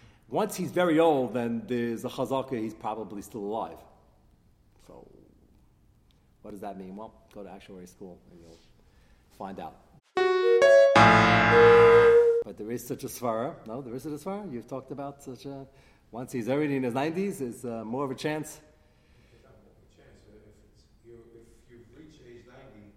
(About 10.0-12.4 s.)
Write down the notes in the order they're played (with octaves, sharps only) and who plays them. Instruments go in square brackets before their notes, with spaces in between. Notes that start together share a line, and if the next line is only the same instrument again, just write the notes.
[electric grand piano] F#4 [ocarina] G4
[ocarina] A#4
[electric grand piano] C#5 [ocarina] E5
[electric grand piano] A#1 A2 G#5 [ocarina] F5
[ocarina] A#4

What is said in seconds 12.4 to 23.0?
But there is such a svara. No, there isn't a svara. You've talked about such a. Once he's already in his 90s, is uh, more of a chance